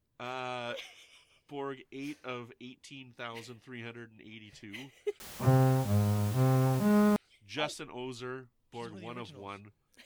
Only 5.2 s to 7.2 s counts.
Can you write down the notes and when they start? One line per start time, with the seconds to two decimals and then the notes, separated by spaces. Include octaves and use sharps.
5.41 C3
5.87 G#2
6.35 C3
6.82 G#3